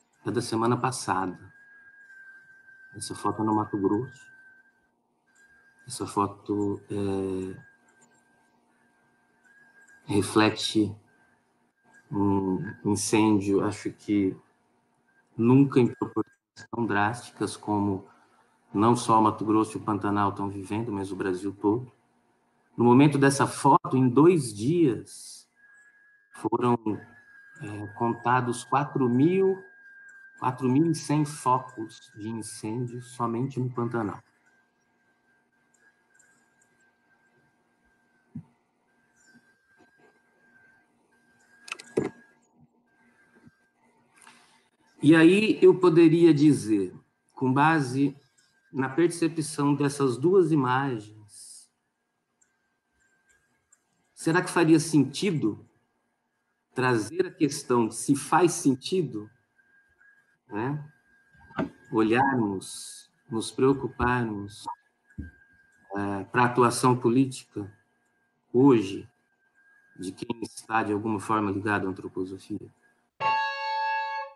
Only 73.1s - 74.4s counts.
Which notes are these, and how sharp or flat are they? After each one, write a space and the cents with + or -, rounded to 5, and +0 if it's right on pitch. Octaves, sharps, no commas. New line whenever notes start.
C#5 +0 A5 +0